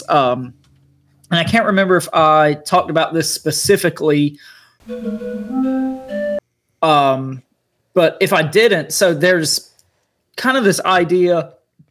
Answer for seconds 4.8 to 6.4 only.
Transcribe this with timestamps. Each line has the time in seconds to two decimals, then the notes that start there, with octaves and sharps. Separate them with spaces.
4.88 A3 B4
5.03 G#3 A#4
5.19 G#3 B4
5.34 A3
5.49 C4
5.63 C5
6.09 G#3 D5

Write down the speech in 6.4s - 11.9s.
um, but if I didn't, so there's kind of this idea